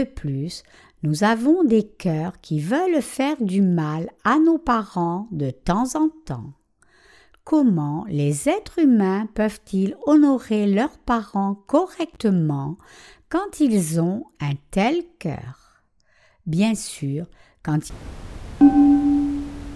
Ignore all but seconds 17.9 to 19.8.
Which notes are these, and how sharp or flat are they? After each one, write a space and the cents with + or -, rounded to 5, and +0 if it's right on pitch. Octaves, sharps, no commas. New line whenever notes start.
D4 -45